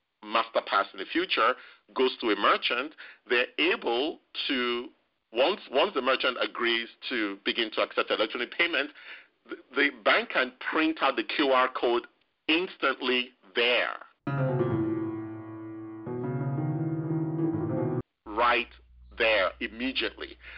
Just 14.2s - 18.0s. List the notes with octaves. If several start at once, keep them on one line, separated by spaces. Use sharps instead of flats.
C#3
C3
B2
A#2
A2
B2
C#3
C#3
D#3
E3
E3
D#3
E3
D#3
A2
A#2
C3
B2